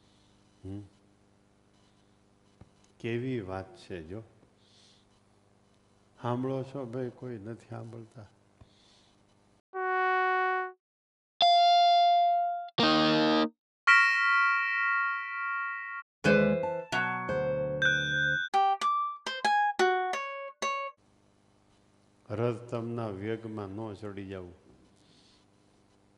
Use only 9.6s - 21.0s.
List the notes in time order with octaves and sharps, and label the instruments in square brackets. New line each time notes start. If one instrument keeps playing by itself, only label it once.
[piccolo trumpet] F#4
[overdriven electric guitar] F5
A#3 D#4
[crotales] C#6 F6 A#6 B6 D7 E7
[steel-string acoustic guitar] D#2 G#3 D5 [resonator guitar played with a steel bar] E3 B4 C5
[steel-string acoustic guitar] A5
[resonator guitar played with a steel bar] B2 F#3
[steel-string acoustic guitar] D2 C5
[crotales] F#6 G6
[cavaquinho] G4
D6
C5
G#5
F#4
C#5
C#5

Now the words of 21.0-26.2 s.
રથ તમના વેગમાં ન ચડી જવું.